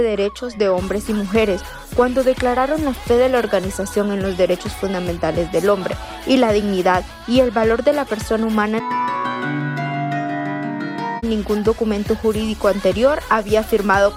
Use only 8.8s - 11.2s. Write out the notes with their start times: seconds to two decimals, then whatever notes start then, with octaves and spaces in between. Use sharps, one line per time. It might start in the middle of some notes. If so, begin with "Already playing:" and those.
Already playing: B3 A4
8.90 B2 D5
9.07 B2 C#5
9.25 B2 G5
9.42 D3 F#5
9.60 D3
9.76 G3 F5
9.94 D3
10.11 D3 D#5
10.29 G3
10.45 G3
10.63 A#3
10.80 E3 A#4
10.98 G3 A#4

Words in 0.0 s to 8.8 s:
derechos de hombres y mujeres cuando declararon la fe de la organización en los derechos fundamentales del hombre y la dignidad y el valor de la persona humana.